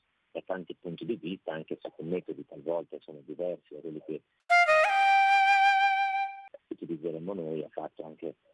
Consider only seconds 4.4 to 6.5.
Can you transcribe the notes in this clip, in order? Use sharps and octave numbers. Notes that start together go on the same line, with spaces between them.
F5
D#5
G#5
G5